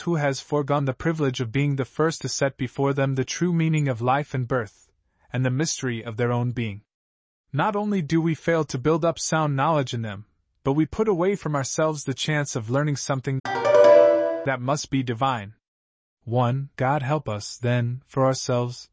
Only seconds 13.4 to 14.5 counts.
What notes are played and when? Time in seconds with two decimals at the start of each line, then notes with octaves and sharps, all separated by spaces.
13.45 G4
13.55 A#4
13.65 D5
13.74 B4
13.84 E4